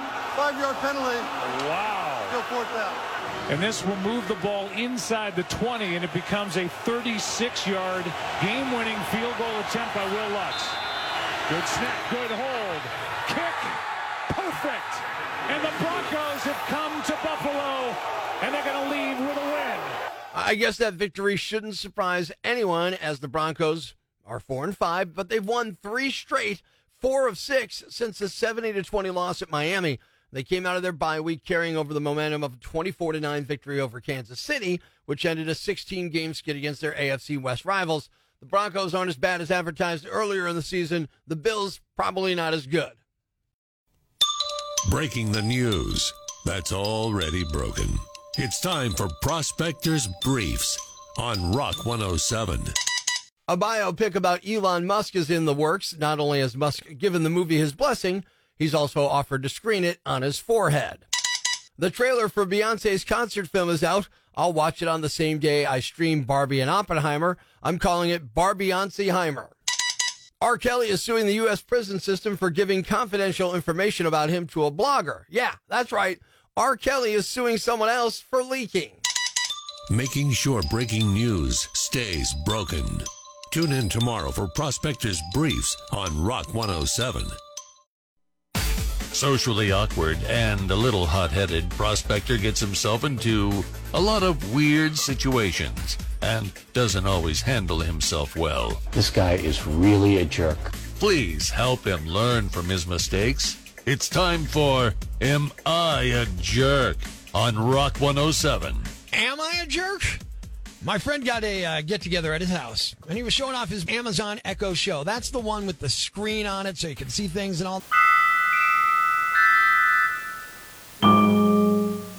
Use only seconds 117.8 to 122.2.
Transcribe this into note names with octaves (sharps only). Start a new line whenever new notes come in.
D#6 E6 F#6 B6 C7 E7
D7 E7
E6 F#6 G6 A6 B6
G#2 F#3 G#3 D6 G7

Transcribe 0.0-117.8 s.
Five yard penalty. Wow. Still fourth down. And this will move the ball inside the 20, and it becomes a 36 yard game winning field goal attempt by Will Lutz. Good snap, good hold. Kick, perfect. And the Broncos have come to Buffalo, and they're going to leave with a win. I guess that victory shouldn't surprise anyone as the Broncos are four and five, but they've won three straight, four of six since the 70 to 20 loss at Miami. They came out of their bye week carrying over the momentum of a 24 to 9 victory over Kansas City, which ended a 16 game skid against their AFC West rivals. The Broncos aren't as bad as advertised earlier in the season. The Bills probably not as good. Breaking the news that's already broken. It's time for Prospectors Briefs on Rock 107. A biopic about Elon Musk is in the works. Not only has Musk given the movie his blessing, He's also offered to screen it on his forehead. The trailer for Beyonce's concert film is out. I'll watch it on the same day I stream Barbie and Oppenheimer. I'm calling it Barbieanceheimer. R. Kelly is suing the U.S. prison system for giving confidential information about him to a blogger. Yeah, that's right. R. Kelly is suing someone else for leaking. Making sure breaking news stays broken. Tune in tomorrow for Prospectors Briefs on Rock 107. Socially awkward and a little hot headed, Prospector gets himself into a lot of weird situations and doesn't always handle himself well. This guy is really a jerk. Please help him learn from his mistakes. It's time for Am I a Jerk on Rock 107. Am I a jerk? My friend got a uh, get together at his house, and he was showing off his Amazon Echo Show. That's the one with the screen on it, so you can see things and all